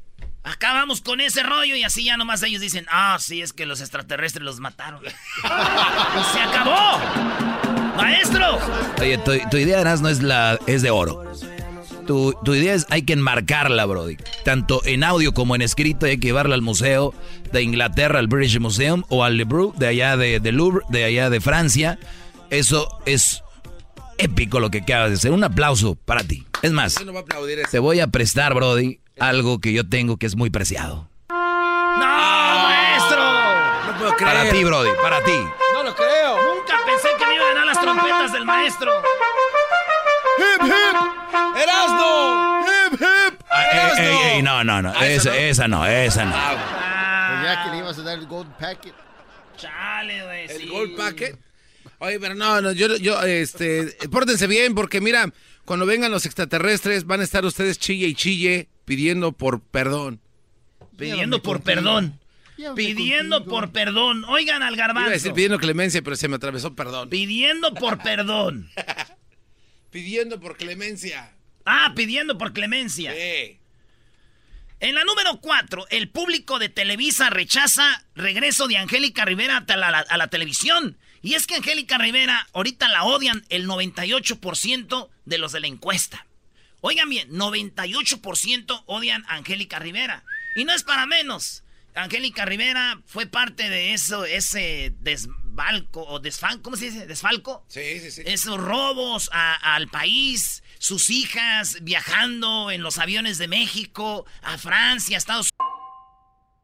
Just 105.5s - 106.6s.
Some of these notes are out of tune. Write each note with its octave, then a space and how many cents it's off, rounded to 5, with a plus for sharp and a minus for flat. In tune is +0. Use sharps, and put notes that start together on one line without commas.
G5 -30 C6 +0